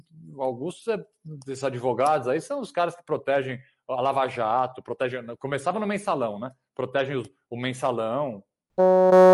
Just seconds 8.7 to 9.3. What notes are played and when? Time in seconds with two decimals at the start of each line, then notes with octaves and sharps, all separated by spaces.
8.78 F#3
9.11 F#3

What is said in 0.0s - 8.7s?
alguns desses advogados aí são os caras que protegem a Lava Jato, protegem. Começava no mensalão, né? Protegem o mensalão,